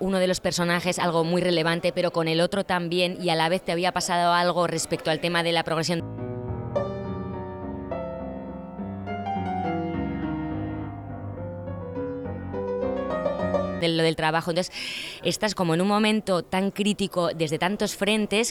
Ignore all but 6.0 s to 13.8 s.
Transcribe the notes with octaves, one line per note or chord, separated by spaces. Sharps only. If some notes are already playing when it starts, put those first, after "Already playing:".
Already playing: A1
B2
E1
G3 D5
F#2
F#3
C#2
F3 E5
C2
F3
G2
G#3 F5
G5
F#2
F#5
E3 F5
C#2
D#3
G#1
D3
G1
F3
F2 C#5
B4
C#3 B4
F#1
G3 B4
B4
C2 C5
C#5
F3 D#5
D5
F#2 D#5
D5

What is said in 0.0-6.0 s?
uno de los personajes, algo muy relevante, pero con el otro también, y a la vez te había pasado algo respecto al tema de la progresión